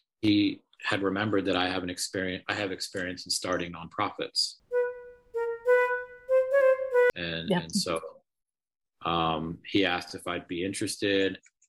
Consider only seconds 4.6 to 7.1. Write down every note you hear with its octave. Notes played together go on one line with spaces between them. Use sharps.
B4
A#4
B4
C5
C#5
C5
B4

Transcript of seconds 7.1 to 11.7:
And, and so um, he asked if I'd be interested.